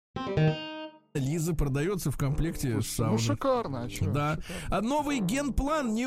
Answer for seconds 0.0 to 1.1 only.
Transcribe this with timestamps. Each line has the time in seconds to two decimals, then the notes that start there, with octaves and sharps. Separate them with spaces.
0.16 C4
0.27 G3
0.37 D#3
0.47 D#4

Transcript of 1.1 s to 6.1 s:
Лизы продается в комплекте с Ну, сауной. шикарно, а чё? Да. А новый генплан не